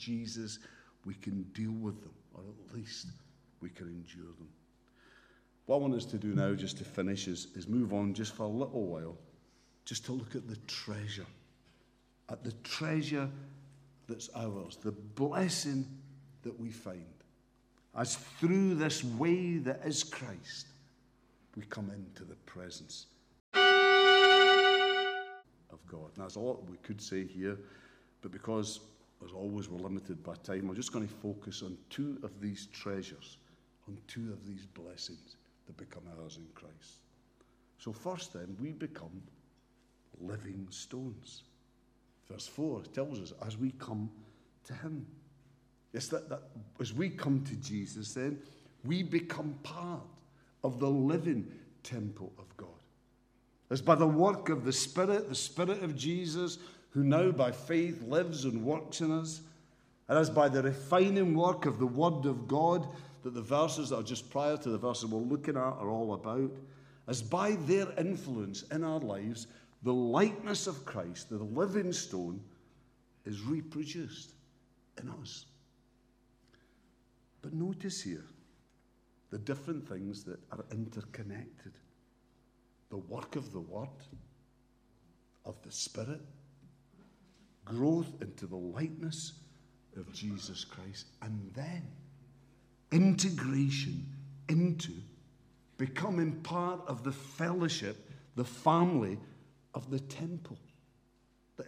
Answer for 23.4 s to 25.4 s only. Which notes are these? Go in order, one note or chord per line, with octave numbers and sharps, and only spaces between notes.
G4 F#5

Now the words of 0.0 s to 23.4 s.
Jesus, we can deal with them, or at least we can endure them. What I want us to do now, just to finish, is, is move on just for a little while, just to look at the treasure, at the treasure that's ours, the blessing that we find. As through this way that is Christ, we come into the presence